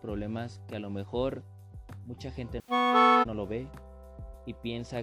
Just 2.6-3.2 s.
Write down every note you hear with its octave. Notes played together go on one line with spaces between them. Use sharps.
B3 C#6
A4 C#6